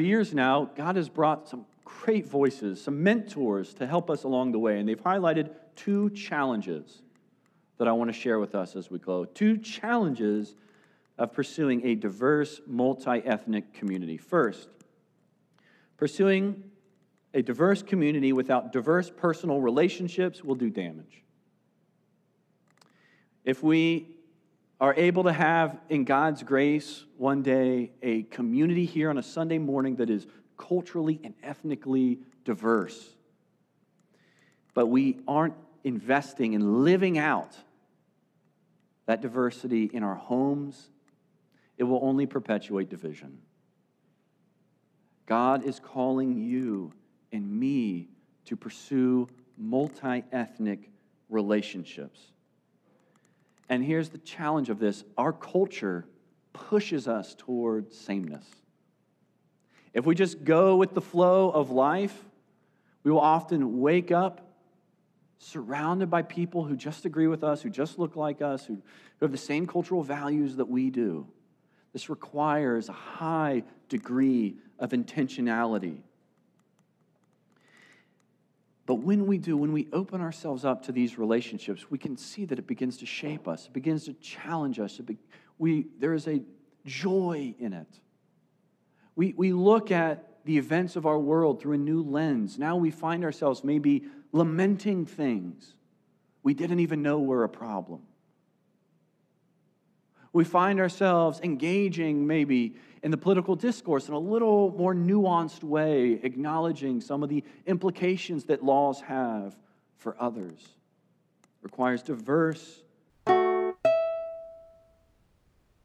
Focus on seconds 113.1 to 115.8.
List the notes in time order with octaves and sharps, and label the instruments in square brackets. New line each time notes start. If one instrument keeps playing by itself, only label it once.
[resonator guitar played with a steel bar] A3 F#4
E5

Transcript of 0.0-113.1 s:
years now, God has brought some great voices, some mentors to help us along the way, and they've highlighted two challenges that I want to share with us as we go. Two challenges of pursuing a diverse, multi ethnic community. First, pursuing a diverse community without diverse personal relationships will do damage. If we are able to have, in God's grace, one day a community here on a Sunday morning that is culturally and ethnically diverse, but we aren't investing in living out that diversity in our homes, it will only perpetuate division. God is calling you and me to pursue multi ethnic relationships. And here's the challenge of this our culture pushes us toward sameness. If we just go with the flow of life, we will often wake up surrounded by people who just agree with us, who just look like us, who who have the same cultural values that we do. This requires a high degree of intentionality. But when we do, when we open ourselves up to these relationships, we can see that it begins to shape us, it begins to challenge us. Be, we, there is a joy in it. We, we look at the events of our world through a new lens. Now we find ourselves maybe lamenting things we didn't even know were a problem. We find ourselves engaging maybe in the political discourse in a little more nuanced way, acknowledging some of the implications that laws have for others. It requires diverse